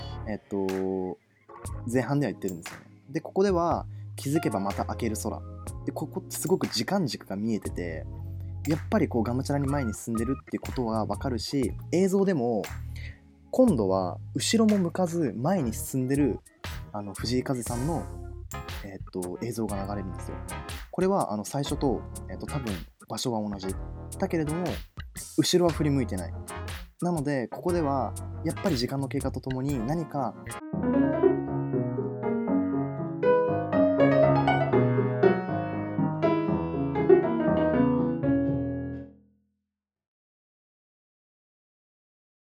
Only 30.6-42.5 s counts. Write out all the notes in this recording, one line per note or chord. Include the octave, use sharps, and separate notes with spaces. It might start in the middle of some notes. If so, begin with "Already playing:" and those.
Already playing: D#4
E2
B3
C#3 C#4
D#4
E4
C#2 F#4
C#2
B2
G#3
A#3 G#4
F#2
C#3
E3
G#3 B4
G#1
F#2 D#5
C#3 C#5
D#5
C#2 E5
G#5
C#2 F#5
E5
B2 G#4
G#3
F#3 F#4
G#1
G#2
D#3
G#3 E4
E2
C#3
E3 G#4
F#4
A#3 E4
D#4
E2
D#4
C#3 B3
E3
E1 C#4
E1